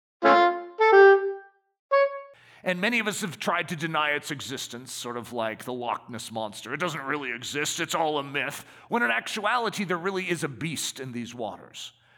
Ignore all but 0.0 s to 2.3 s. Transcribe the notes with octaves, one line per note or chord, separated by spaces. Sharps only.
A3 C#4 F4
A4
G4
C#5